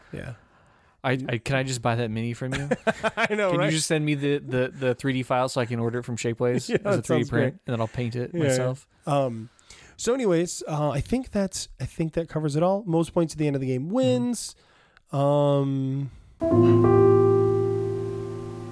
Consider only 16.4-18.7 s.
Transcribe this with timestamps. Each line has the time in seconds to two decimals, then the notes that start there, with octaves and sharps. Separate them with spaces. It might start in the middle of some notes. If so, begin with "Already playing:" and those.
16.41 E4
16.51 A2 E3 B3 F4
16.84 G4